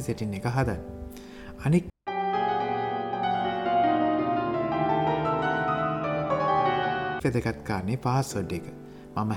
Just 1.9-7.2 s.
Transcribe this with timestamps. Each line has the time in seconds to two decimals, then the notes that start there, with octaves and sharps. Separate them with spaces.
2.07 F#3 G4 G5
2.33 A#2 G#4 G#5
2.48 F#5
2.60 B3 G4 G5
2.87 A#2
3.13 F#3 G5
3.23 F#5
3.34 A#2 F5
3.44 F#4 F#5
3.65 B3 F4 F5
3.83 D#4 D#5
3.92 A#2
4.01 D#4 D#5
4.18 C3 F4 F5
4.36 F4 F5
4.45 D2
4.54 E4 E5
4.71 D#3 G4 G5
4.89 A4 A5
4.98 D2
5.07 A#4 A#5
5.24 C3 E5 E6
5.42 F#5 F#6
5.51 D2
5.68 D#6
5.77 D#3 E5 E6
6.03 D2 D5 D6
6.30 G3 C#5 C#6
6.40 G#5
6.48 G4 G5
6.57 B2
6.65 F#4 F#5
6.83 A#3 F#4 F#5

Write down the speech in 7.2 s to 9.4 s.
වැදගත් කාරණේ පාස්වඩ් එක. මම